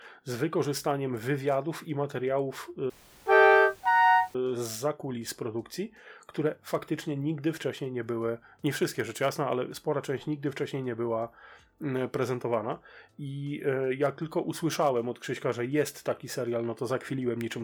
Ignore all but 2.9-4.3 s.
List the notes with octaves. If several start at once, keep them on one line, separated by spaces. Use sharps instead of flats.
G4 A4 D#5 G5
F#5 A#5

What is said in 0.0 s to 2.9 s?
z wykorzystaniem wywiadów i materiałów